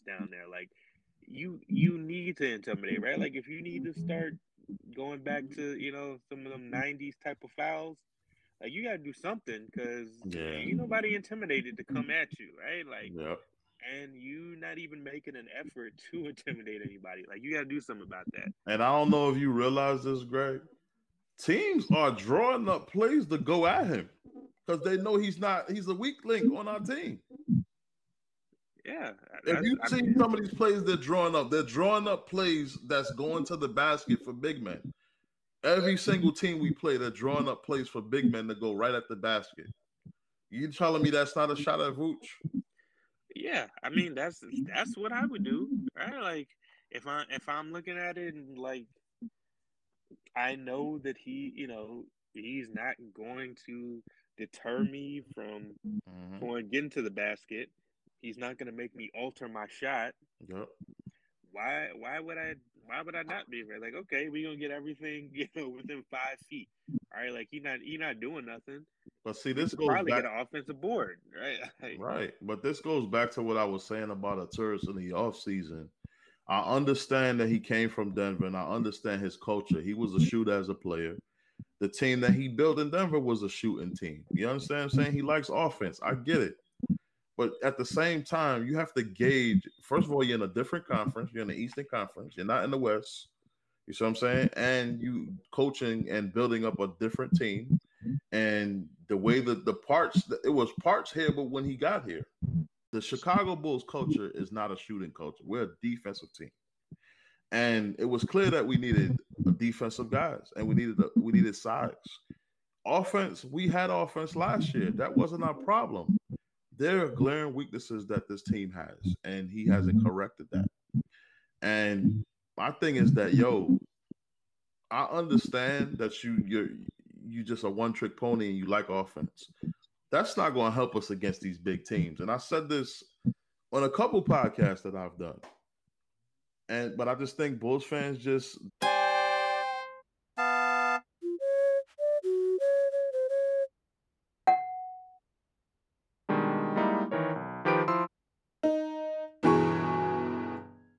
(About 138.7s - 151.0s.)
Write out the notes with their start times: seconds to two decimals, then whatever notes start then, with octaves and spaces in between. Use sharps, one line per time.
138.82 G4 C5 D5 G5 G#5
140.38 B3 F5 A5
141.23 F4
141.40 C#5
141.99 D5
142.24 F#4
142.60 C#5
142.92 C#5
143.13 C5
143.29 C#5
144.47 F#5
146.29 B2 D#3 G3 G#3 D4
146.76 G3 G#3 A#3 D#4 E4
147.11 D#3 E3 A#4 C#5
147.36 B1
147.65 D#3 F3 G4 B4 B5 D7
147.88 F3 E4 C6 E6
148.63 D#4
149.43 G1 B2 E3 G#4 G#5 C#6